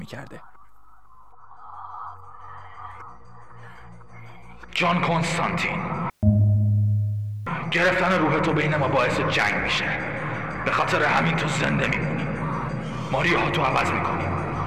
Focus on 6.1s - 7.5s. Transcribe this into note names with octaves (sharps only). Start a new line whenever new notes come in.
G#2